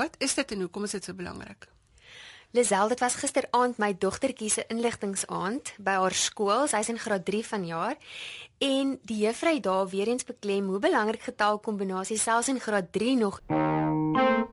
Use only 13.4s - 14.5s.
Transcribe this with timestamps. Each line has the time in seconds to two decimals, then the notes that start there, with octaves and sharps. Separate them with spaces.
13.50 D#2 D#3
14.15 A3 A#3 C4 C6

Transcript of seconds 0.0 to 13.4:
Wat is dit en hoekom is dit so belangrik? Lisel, dit was gisteraand my dogtertjie se inligtingsaand by haar skool. Sy's in graad 3 vanjaar en die juffrou daar weer eens beklem hoe belangrik getalkombinasies selfs in graad 3 nog